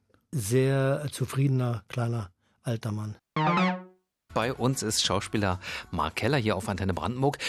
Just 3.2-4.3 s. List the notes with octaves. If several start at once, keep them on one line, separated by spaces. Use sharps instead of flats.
D#3
F3
F#3